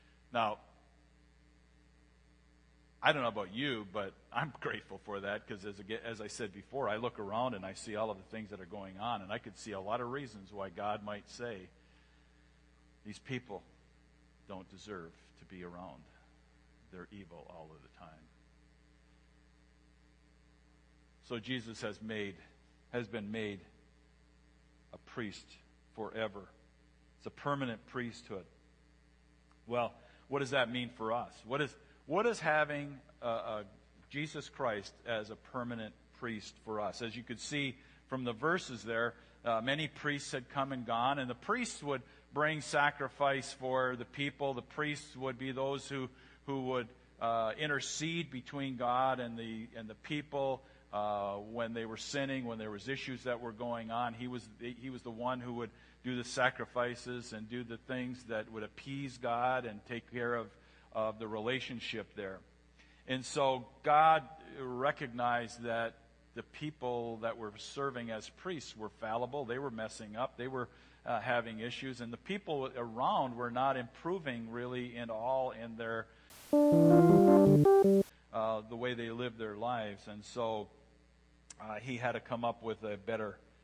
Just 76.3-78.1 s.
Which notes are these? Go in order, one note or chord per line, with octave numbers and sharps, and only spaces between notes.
D4
E3
F4
G3
D4
D3
G4
G3